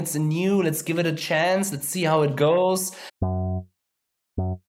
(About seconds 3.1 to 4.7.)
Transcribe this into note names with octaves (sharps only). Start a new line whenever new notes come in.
F#2
F#2